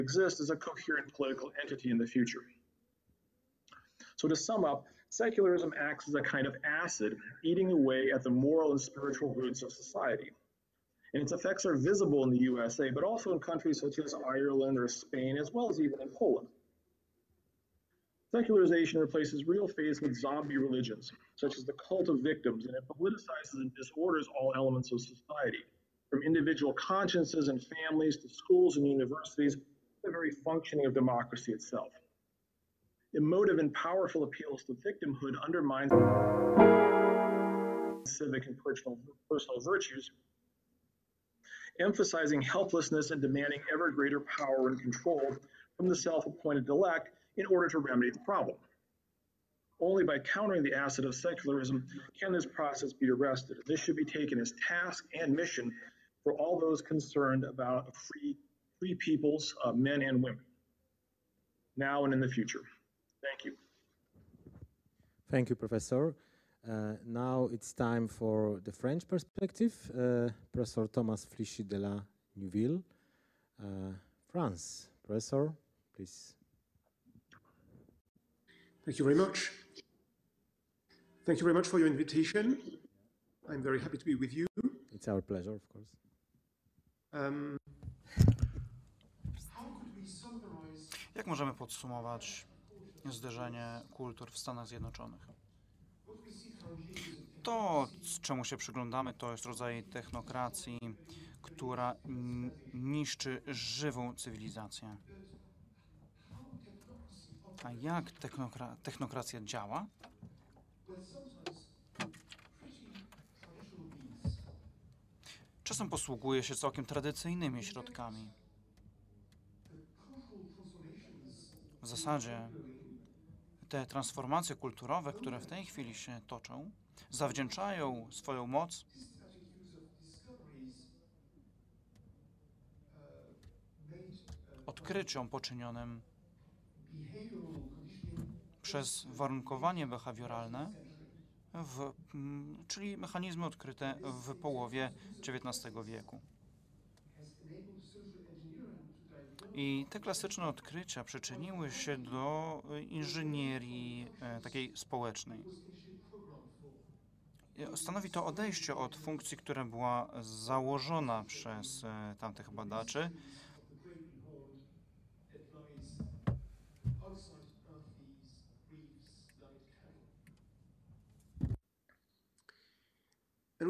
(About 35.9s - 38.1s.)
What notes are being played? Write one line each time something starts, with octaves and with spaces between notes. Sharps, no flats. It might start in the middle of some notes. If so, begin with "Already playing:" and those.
B1 G#2 B3 F4
G3 A#3 E4 G#4 A#4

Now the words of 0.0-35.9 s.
exist as a coherent political entity in the future. So, to sum up, secularism acts as a kind of acid, eating away at the moral and spiritual roots of society. And its effects are visible in the USA, but also in countries such as Ireland or Spain, as well as even in Poland. Secularization replaces real faith with zombie religions, such as the cult of victims, and it politicizes and disorders all elements of society, from individual consciences and families to schools and universities, the very functioning of democracy itself. Emotive and powerful appeals to victimhood undermine